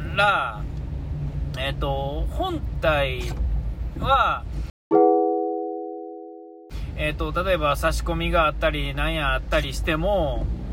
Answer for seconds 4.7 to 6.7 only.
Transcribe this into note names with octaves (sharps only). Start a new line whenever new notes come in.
E4 G#4 B4 F#5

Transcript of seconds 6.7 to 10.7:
えっ、と、例えば差し込みがあったり、なんやあったりしても、